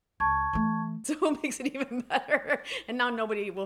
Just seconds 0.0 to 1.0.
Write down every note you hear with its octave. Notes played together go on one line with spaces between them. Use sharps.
C#2 A5 C#6 G#6
E3 A3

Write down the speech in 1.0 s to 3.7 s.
so it makes it even better. And now nobody will